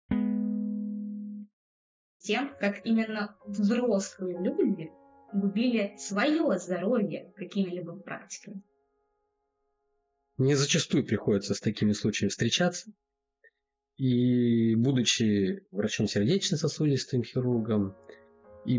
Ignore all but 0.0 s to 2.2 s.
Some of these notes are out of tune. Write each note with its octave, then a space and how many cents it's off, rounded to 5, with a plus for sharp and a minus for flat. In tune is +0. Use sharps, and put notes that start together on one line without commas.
G#3 +0 B3 +0